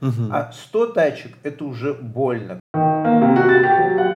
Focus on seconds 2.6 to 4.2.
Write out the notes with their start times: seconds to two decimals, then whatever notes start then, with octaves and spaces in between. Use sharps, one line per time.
2.74 D#3
3.05 A#3
3.22 C3
3.36 F#4
3.49 A6
3.63 G4
3.77 F#3
3.98 F#5